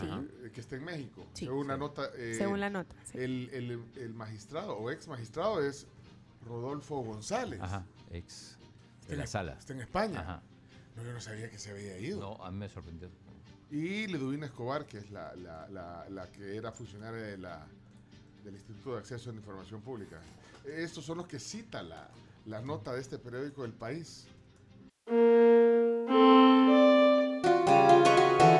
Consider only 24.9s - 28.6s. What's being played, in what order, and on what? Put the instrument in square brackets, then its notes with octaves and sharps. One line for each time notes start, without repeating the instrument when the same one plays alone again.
[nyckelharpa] A#3
C4 A4
D5
[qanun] F4 F#4
C#3 G3
F4
B4 D#5 A#5 C#6
F#4
D3 E3 D4 F#4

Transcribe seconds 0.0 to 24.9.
eh, que está en México. Sí. Según Sí. nota. eh, Según la nota. sí. el, el- el magistrado o ex magistrado es Rodolfo González. Ajá, ex Está de en- la sala. Está en España. Ajá. No, yo no sabía que se había ido. No, a mí me sorprendió. Y Ludwina Escobar, que es la, la- la- la que era funcionaria de la, del Instituto de Acceso a la Información Pública. Estos son los que cita la, la nota de este periódico del país.